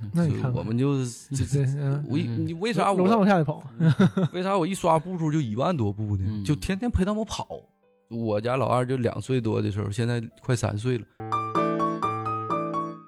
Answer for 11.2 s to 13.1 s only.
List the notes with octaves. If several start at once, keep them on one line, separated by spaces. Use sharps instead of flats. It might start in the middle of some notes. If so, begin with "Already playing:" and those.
Already playing: A2
D6
E3 A3 D4 D6
C#6
A2 D6
D#6
E3 A3 D4 D6
C#6